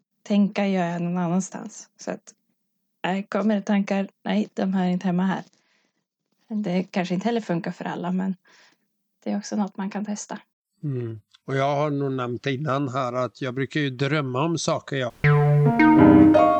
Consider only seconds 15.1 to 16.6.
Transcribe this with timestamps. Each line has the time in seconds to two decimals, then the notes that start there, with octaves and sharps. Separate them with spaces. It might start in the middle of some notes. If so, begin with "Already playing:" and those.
15.24 D3
15.65 A#3
15.79 D#4
15.97 E2 G2 C3
16.34 D#5 F5 C#6